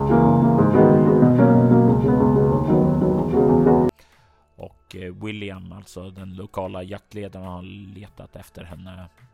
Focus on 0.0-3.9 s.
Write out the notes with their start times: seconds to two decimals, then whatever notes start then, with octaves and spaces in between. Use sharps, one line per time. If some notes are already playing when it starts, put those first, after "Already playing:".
Already playing: C#2
0.09 C#3 E3 A#3
0.26 C#2
0.42 C#3 E3 A#3
0.58 G#2
0.74 D#3 G#3 B3 F#4
0.90 G#2
1.06 D#3 G#3 B3 F#4
1.22 B2
1.38 F#3 A#3 C#4
1.54 B2
1.71 F#3 A#3 C#4
1.87 C#2
2.04 C#3 G#3 B3
2.20 C#2
2.35 C#3 G#3 B3
2.52 D#2
2.68 D#3 F#3 B3
2.84 D#2
3.01 D#3 F#3 B3
3.17 E2
3.33 C#3 G#3 B3 F#4
3.49 E2
3.66 C#3 G#3 B3 F#4